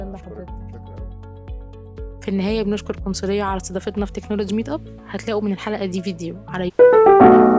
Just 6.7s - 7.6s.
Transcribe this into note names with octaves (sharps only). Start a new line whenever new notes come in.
B4
A4
G4
B1 B2 A3 F#4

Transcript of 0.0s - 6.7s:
لحضرتك. في النهاية بنشكر Consoleya على استضافتنا في technology meetup هتلاقوا من الحلقة دي فيديو على